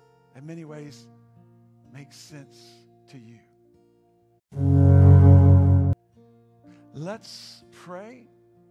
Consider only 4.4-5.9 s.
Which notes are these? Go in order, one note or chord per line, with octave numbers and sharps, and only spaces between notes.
F#2 C#3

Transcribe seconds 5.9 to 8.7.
Let's pray